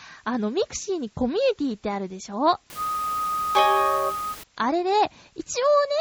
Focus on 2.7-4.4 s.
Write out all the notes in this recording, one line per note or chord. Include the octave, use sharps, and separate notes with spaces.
D#6
G4 C#5 D#5 G#5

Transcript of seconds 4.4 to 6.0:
あれで、一応ね、